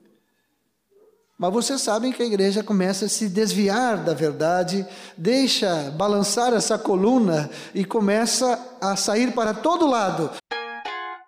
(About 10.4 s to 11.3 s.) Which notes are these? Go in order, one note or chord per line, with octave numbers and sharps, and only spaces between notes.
A#3 G#5
F4 G#4 F#5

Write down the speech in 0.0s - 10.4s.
mas vocês sabem que a igreja começa a se desviar da verdade, deixa balançar essa coluna e começa a sair para todo lado.